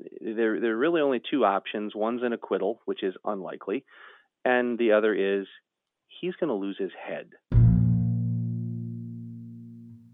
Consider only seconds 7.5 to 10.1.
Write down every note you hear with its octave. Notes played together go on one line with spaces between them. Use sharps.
A#2 F3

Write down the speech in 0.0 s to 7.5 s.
there, there are really only two options. One's an acquittal, which is unlikely, and the other is he's going to lose his head,